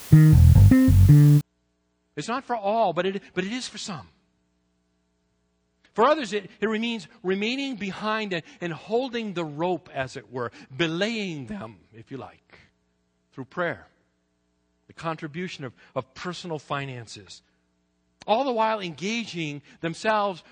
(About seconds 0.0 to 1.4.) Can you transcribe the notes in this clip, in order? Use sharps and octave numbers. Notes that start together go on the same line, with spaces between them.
D#3
E1
G1
C4
F#1
D3